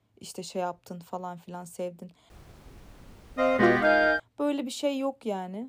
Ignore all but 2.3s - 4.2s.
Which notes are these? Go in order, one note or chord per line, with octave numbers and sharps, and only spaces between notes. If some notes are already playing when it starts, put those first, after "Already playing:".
C4 D#5 F5
B2 G#3 A#3 B3 F4 G4 A#6
D#4 A#4 F5 G#5 G6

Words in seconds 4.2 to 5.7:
Böyle bir şey yok yani.